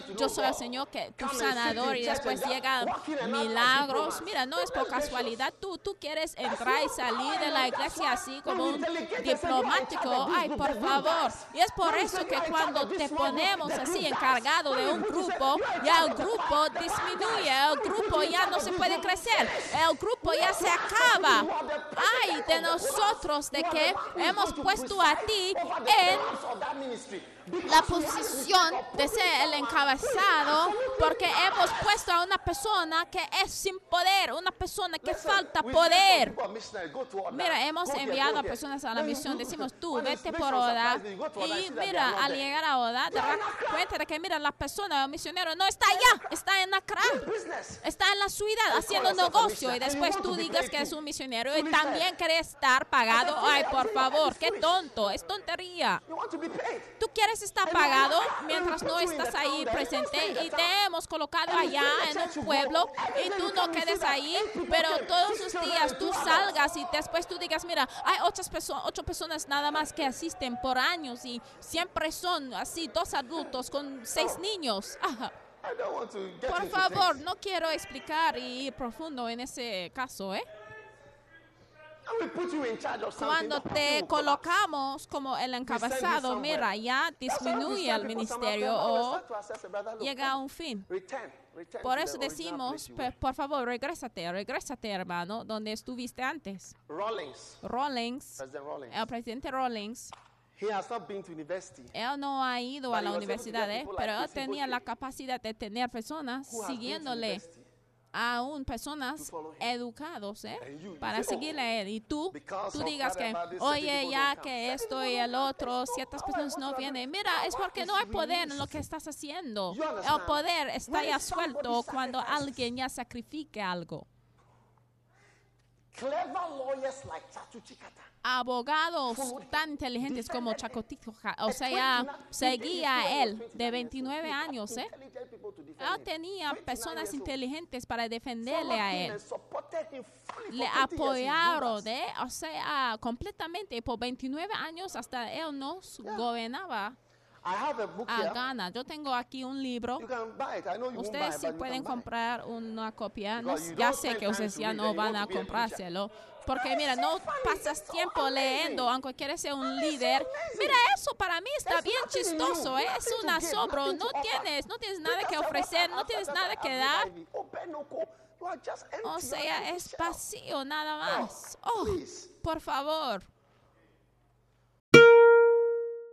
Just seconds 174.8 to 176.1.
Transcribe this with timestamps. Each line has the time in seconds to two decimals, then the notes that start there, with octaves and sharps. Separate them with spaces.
174.94 A#4